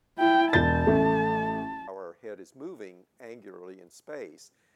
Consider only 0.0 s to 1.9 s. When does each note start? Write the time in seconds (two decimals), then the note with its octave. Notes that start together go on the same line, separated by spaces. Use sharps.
0.18 E4 G5
0.53 E1 A5 G6 A6
0.87 A1 A3